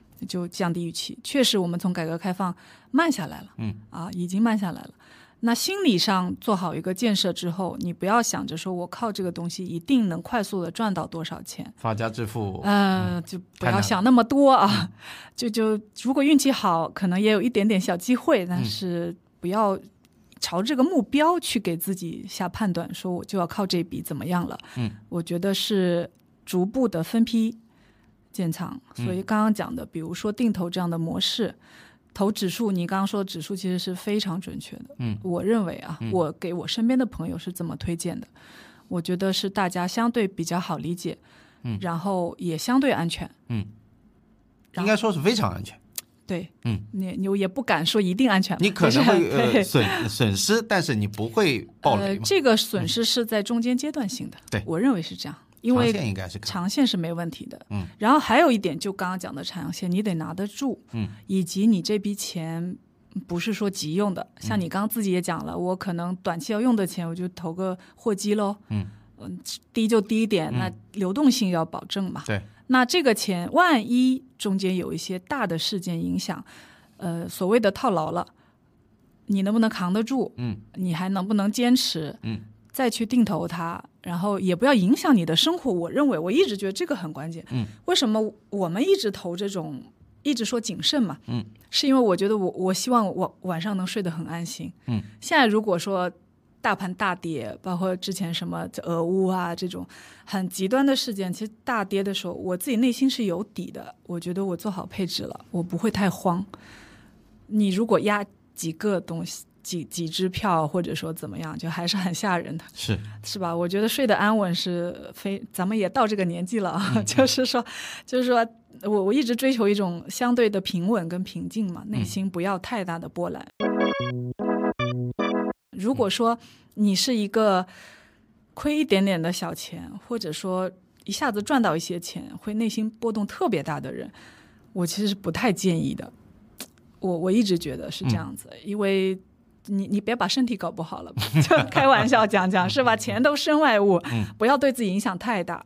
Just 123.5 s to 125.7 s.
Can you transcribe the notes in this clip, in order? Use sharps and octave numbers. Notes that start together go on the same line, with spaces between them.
G#3 B3 E4 C#5 C#6
C#5 C#6
B2
G#3 B3 E4
B2 D5 D6
G#3 B3 E4 D5 D6